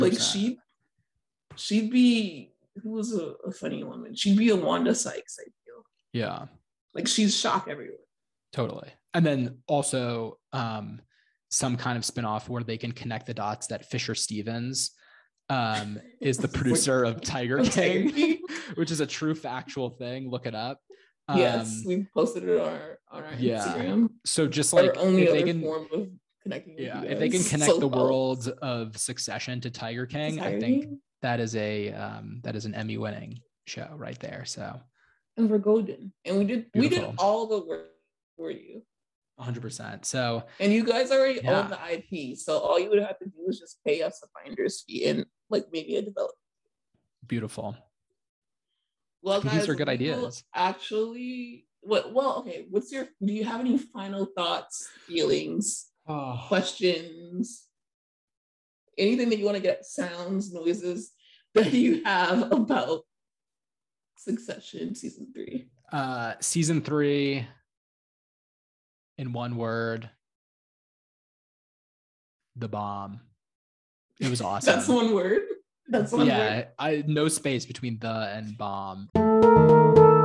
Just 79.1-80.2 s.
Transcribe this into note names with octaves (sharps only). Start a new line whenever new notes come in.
A3 A4
A#4
D#3
A#4
D#3 A4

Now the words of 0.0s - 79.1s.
Like she, she'd be who was a, a funny woman. She'd be a Wanda Sykes. I feel yeah, like she's shock everywhere. totally. And then also um some kind of spin-off where they can connect the dots that Fisher Stevens um is the producer of Tiger King, which is a true factual thing. Look it up. Um, yes, we posted it on our on our yeah, Instagram. so just like our only if other they can form of connecting. yeah, if they can connect so the well. world of Succession to Tiger King, I think King that is a um that is an Emmy winning show right there. So and we're golden, and we did we did all the work for you. 100%. So And you guys already Yeah. own the IP. So all you would have to do is just pay us a finder's fee and like maybe a development. beautiful. Well, think these are good ideas. Actually, what well, okay. What's your do you have any final thoughts, feelings, Oh, questions? Anything that you want to get sounds, noises that you have about Succession season three? uh season three in one word the bomb. It was awesome. That's one word. That's one word. yeah i no space between the and bomb.